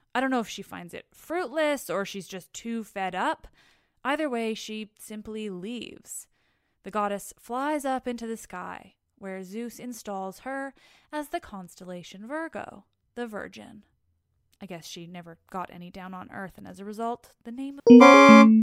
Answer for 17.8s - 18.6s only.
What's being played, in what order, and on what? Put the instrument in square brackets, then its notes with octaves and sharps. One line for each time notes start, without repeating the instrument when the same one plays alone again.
[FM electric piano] B3 A#4
[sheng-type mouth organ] C#4 C6 D6 [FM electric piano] C5 F#5 B5
[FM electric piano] G#4
A3